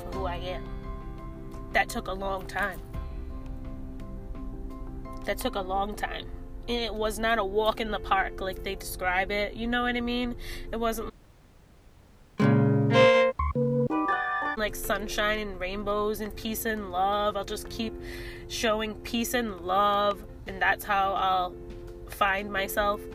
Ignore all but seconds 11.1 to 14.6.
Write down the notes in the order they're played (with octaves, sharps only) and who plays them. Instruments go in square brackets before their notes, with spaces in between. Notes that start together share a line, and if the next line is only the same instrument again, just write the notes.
[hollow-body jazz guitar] A#2 C#3 G#3
[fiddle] A#3 C5
[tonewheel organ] D2 C6 C#6
C#3 A#3 B4
[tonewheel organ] D#4 [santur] G4 B4 D5
[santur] G4 D#5 F#5 [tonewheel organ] A6
[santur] D4 D6